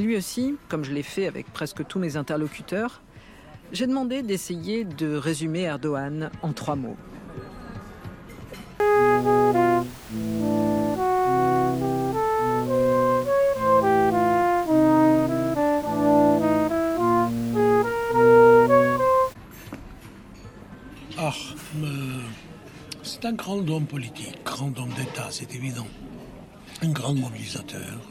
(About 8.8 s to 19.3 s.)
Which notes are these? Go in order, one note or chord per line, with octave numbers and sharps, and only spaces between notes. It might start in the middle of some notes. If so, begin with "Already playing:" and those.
Already playing: G#4
B2
G#4
F4
A2 E3
D4
F#4
C3 E3
G4
A4
B2
C5
C#5
A2 E3 C5
G4
F4
C3 D#3 D#4
E4
D4
A2 E3 D4
D#4
E4
A#2 F4
G#4
A#4
B2 A#4
C#5
C5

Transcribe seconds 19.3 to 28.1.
Ah, c'est un grand homme politique, grand homme d'État, c'est évident. un grand mobilisateur